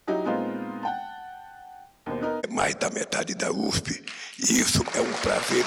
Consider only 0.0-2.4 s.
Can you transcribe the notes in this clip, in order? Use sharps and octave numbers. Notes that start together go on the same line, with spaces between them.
F#3 D#4 E4 G4
A#2 G#3 B3 C4 D#4 F4
F#5 G5 A5
D#2 B2 C5
B3 D#4 A#4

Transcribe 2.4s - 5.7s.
é mais da metade da USP e isso é um prazer